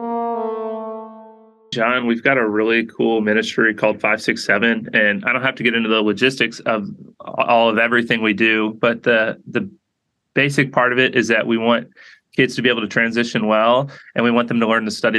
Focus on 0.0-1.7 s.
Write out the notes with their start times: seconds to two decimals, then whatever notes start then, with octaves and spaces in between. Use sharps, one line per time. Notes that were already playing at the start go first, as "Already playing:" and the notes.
Already playing: A#3
0.34 A3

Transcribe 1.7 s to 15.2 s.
John, we've got a really cool ministry called 567 and I don't have to get into the logistics of all of everything we do, but the the basic part of it is that we want kids to be able to transition well and we want them to learn to study